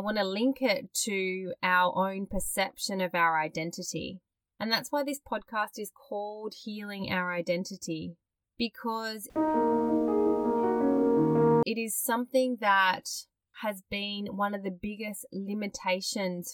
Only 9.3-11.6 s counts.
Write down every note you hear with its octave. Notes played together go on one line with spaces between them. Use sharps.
D#4
A#3
A#3
D#4
G#4
D#4
A#3
F#4
C#4
A#3
D#3
A#3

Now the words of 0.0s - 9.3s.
want to link it to our own perception of our identity. And that's why this podcast is called Healing Our Identity, because